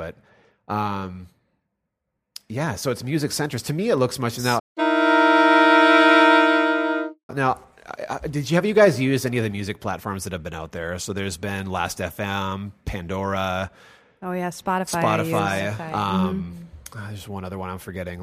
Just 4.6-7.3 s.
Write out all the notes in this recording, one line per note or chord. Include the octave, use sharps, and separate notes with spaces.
D#4 E4 A#4